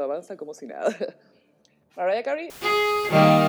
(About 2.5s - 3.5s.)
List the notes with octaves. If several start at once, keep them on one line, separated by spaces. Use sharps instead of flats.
G#4
D#3 G3 A#3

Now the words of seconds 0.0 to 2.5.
avanza como si nada. Mariah Carey,